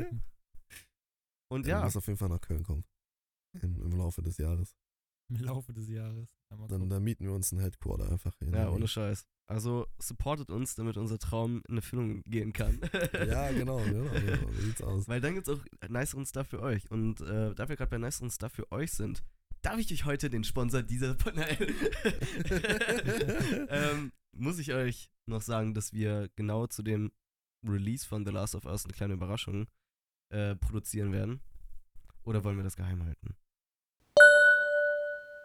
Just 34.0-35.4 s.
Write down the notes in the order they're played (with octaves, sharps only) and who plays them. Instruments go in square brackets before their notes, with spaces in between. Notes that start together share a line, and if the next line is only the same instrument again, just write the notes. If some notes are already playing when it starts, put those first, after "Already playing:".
[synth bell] D5 F#6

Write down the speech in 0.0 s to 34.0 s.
Und Ja. ja, muss auf jeden Fall nach Köln kommen. Im, im Laufe des Jahres. Im Laufe des Jahres. Ja, Dann, dann mieten wir uns ein Headquarter einfach. in ja, Berlin. ohne Scheiß. Also supportet uns, damit unser Traum in Erfüllung gehen kann. Ja, genau, genau, genau. Wie sieht's aus? Weil dann gibt es auch niceren Stuff für euch. Und äh, da wir gerade bei niceren Stuff für euch sind, darf ich euch heute den Sponsor dieser. Nein. ähm, muss ich euch noch sagen, dass wir genau zu dem Release von The Last of Us eine kleine Überraschung äh, produzieren werden. Oder wollen wir das geheim halten?